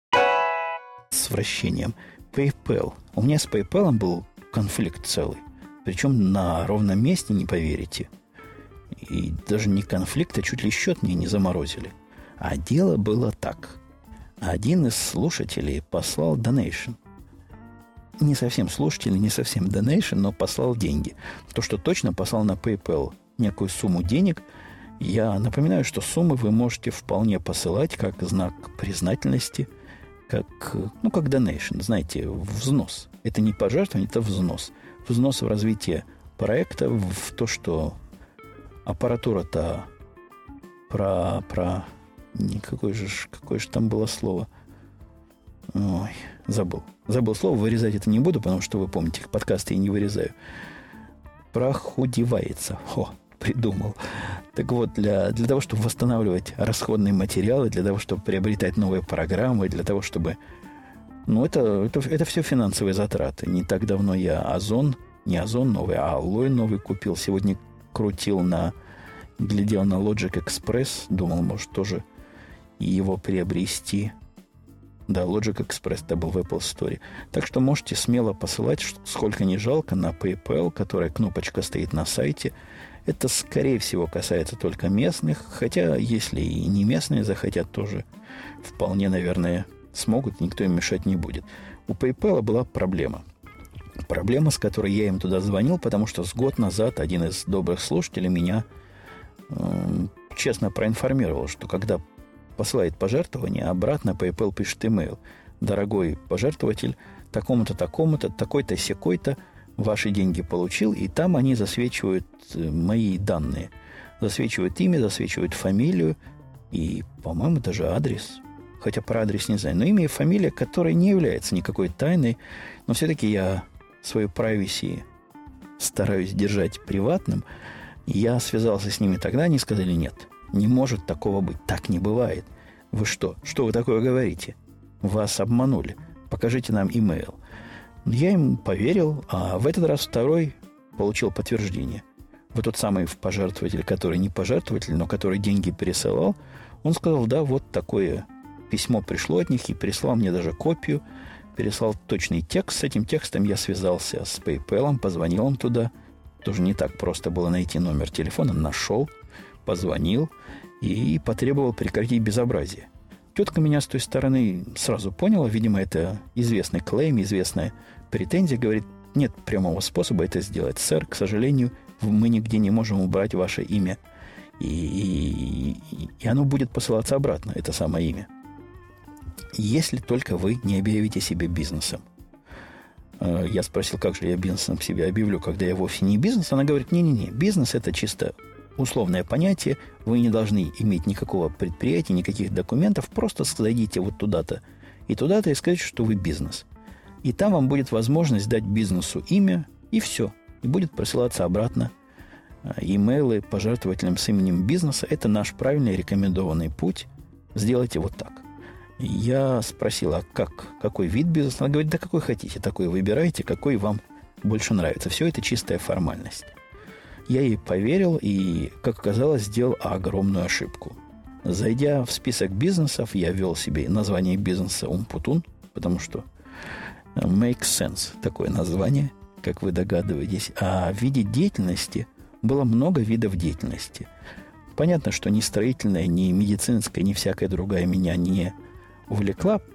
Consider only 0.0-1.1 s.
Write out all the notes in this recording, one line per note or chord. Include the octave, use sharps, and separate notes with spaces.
B4 C#5 E5 F#5 G#5 B5